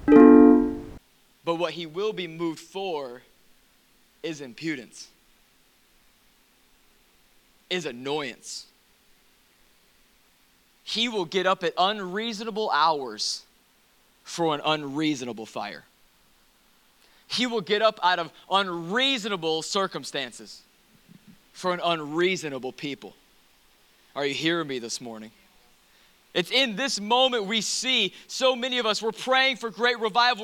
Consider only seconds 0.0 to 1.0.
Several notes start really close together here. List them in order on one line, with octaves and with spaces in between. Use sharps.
D4 A4 B3 F4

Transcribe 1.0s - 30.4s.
but what he will be moved for is impudence, is annoyance. He will get up at unreasonable hours for an unreasonable fire. He will get up out of unreasonable circumstances for an unreasonable people. Are you hearing me this morning? It's in this moment we see so many of us, we're praying for great revival,